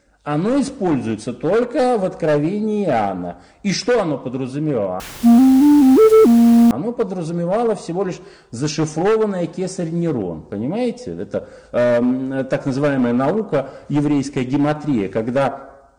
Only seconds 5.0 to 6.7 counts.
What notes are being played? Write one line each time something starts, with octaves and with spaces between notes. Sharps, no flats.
A#3
C4
D4
C4
A4
A4
A#3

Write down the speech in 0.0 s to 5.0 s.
оно используется только в Откровении Иоанна. И что оно подразумевало?